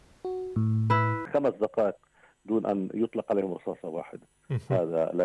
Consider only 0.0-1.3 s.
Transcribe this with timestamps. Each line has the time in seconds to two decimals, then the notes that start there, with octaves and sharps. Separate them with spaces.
0.25 F#4
0.56 A2
0.90 E4 B4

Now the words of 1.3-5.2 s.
خمس دقائق دون أن يطلق عليهم رصاصة واحدة. هذا لا